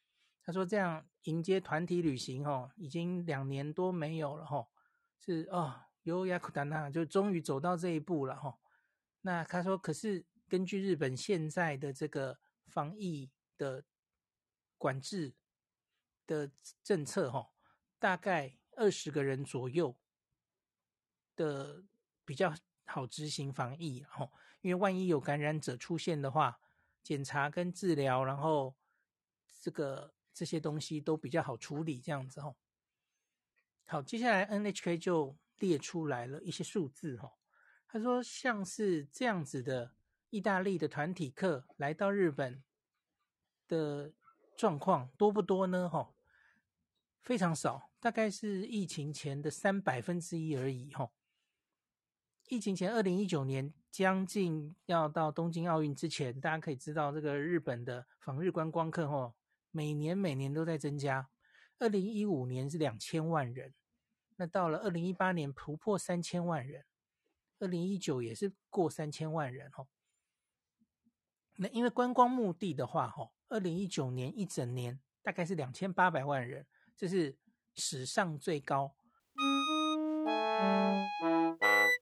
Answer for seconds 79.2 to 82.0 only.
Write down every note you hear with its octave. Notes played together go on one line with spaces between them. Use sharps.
C#4 D#6
D#4
A3 G#5
G3
E3 E4
G#2 B4 B6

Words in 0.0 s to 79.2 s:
他说：“这样迎接团体旅行，哦，已经两年多没有了，哈，是哦，由雅库达纳就终于走到这一步了，哈。那他说，可是根据日本现在的这个防疫的管制的政策，吼，大概二十个人左右的比较好执行防疫，吼，因为万一有感染者出现的话，检查跟治疗，然后这个。”这些东西都比较好处理，这样子哦。好，接下来 NHK 就列出来了一些数字哈。他说，像是这样子的意大利的团体客来到日本的状况多不多呢？哈，非常少，大概是疫情前的三百分之一而已哈。疫情前，二零一九年将近要到东京奥运之前，大家可以知道这个日本的访日观光客哈。每年每年都在增加，二零一五年是两千万人，那到了二零一八年突破三千万人，二零一九也是过三千万人哦。那因为观光目的的话，哈，二零一九年一整年大概是两千八百万人，这是史上最高。